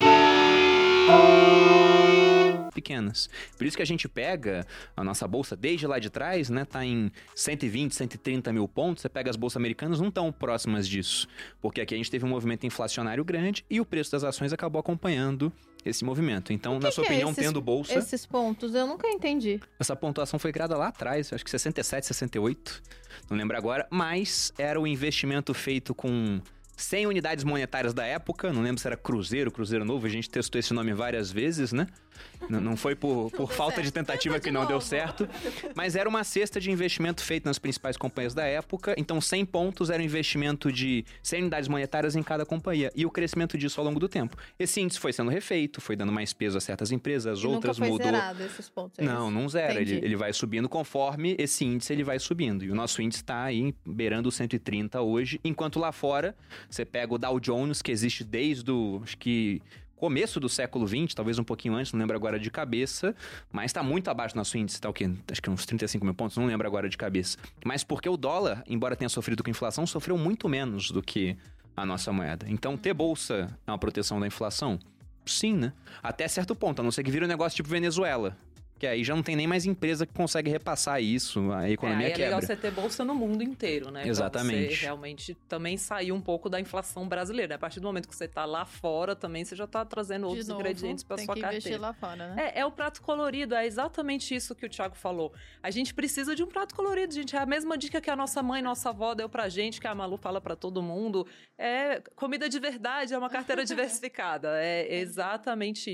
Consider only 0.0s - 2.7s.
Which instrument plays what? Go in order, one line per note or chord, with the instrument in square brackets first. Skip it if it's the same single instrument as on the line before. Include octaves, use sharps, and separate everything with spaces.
[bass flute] D4 [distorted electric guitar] F#4 E5 [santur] A4
[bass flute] F3 [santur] E4 F5